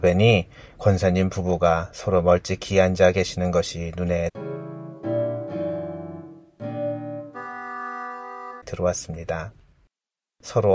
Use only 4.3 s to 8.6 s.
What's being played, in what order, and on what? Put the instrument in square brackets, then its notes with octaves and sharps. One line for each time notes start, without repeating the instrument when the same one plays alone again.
[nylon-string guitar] C#3 E3 G3 G#4 C#5
A#2 D3 G3 D4 E4 G4
F#2 D3 E3 D#4 F4
A#2 D#3 D4
[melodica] B3 G4